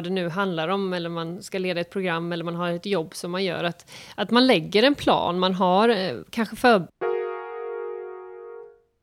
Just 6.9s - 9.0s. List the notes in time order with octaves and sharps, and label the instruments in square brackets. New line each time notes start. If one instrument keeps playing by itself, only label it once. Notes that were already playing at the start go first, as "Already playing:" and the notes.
[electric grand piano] F#4 G#4 A#4 F5